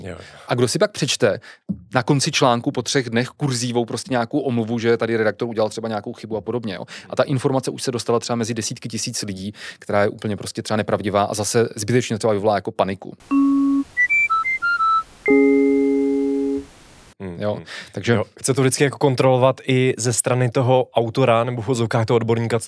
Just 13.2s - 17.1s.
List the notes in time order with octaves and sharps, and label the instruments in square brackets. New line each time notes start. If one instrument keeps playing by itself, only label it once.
[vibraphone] C#4
[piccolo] B6
D7
E6
C7
F6
E6
[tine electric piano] C#4 G#4 C7